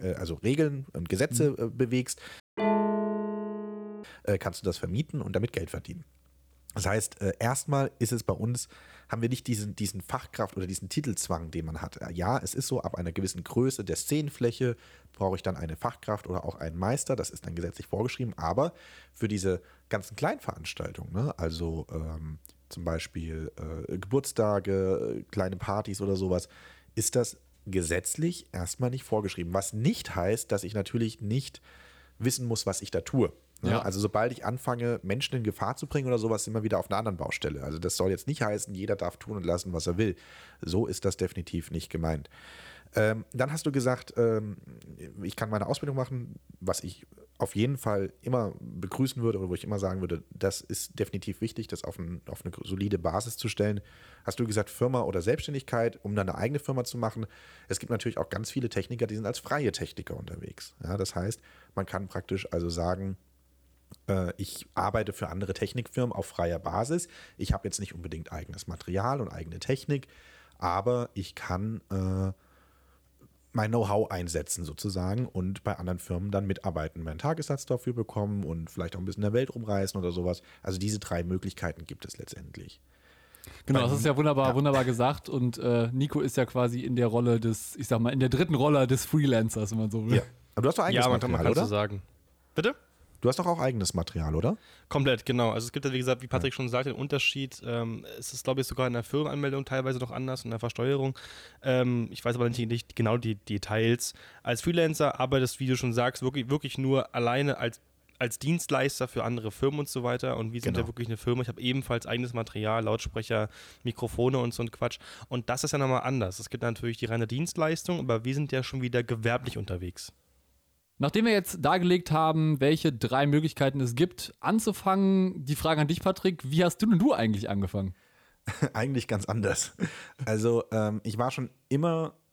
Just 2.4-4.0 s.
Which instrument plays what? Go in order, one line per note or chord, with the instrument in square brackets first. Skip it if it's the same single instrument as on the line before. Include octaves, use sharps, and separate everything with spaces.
[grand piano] G#3 [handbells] F4 A4 E5 A5